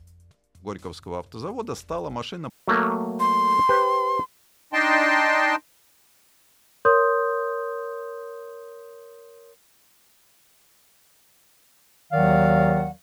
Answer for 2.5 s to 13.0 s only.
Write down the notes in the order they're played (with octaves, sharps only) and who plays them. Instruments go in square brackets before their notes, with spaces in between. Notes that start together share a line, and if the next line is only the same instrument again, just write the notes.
[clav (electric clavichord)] F#3 A3 A#3
[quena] C6
[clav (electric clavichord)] G4 B4 C5
[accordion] D4 D#4 D#5 G5 A5 C6
[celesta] A#4 C#5 C6 D#6 G6
[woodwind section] D#2 D#3 F#3 D5 F5 F#5